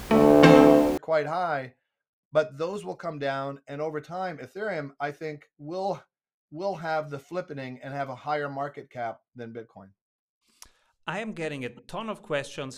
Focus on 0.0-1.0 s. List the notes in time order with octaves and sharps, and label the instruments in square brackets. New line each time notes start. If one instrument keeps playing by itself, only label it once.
[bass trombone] D2 [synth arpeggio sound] A3
[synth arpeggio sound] E3 C4 C5